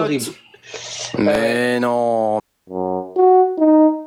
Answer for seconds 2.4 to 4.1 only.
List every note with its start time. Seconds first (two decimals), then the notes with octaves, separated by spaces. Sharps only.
2.70 F#2
3.16 F#4
3.58 D#4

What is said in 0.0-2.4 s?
horrible. Mais non.